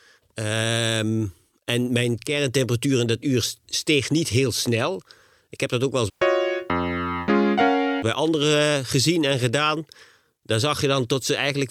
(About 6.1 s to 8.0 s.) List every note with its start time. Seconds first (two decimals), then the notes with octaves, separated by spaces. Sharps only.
6.21 F4 F#4 C#5 D#5
6.70 F2
7.28 G#3 C#4 F4 G#4
7.58 C#4 A#4 F5 F#5